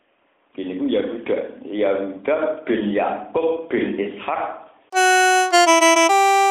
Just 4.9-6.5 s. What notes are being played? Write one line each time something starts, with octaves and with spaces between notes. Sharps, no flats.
F#4
F4
E4
E4
E4
G4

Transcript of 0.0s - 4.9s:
Ini ku Yahuda, Yahuda bin Yakub bin Ishak